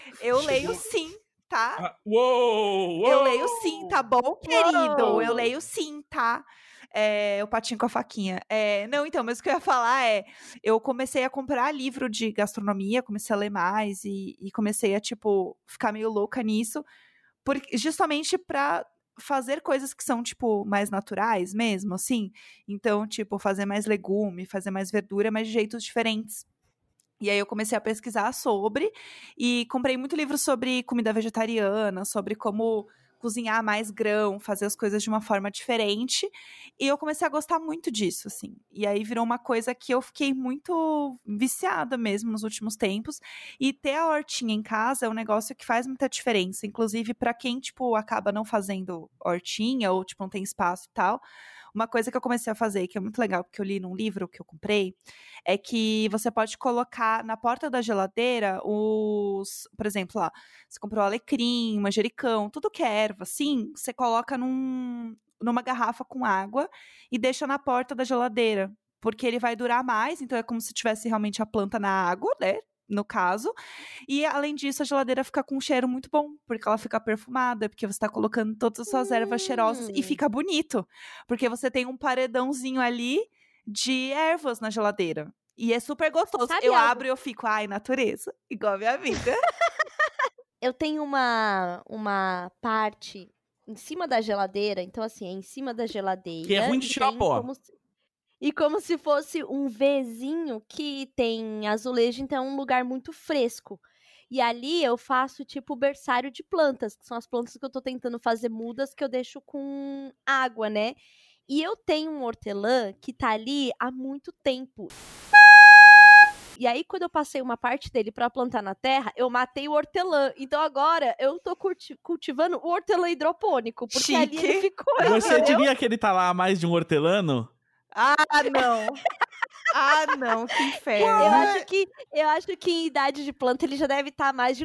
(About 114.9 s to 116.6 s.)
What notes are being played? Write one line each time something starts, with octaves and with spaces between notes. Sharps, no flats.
G#5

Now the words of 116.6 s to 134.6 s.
E aí, quando eu passei uma parte dele pra plantar na terra, eu matei o hortelã. Então agora eu tô curti- cultivando o hortelã hidropônico. Porque ali Chique. ele ficou. Você entendeu? diria que ele tá lá há mais de um hortelano? ah, não. ah, não, que Eu inferno. acho, que, eu acho que em idade de planta ele já deve estar mais de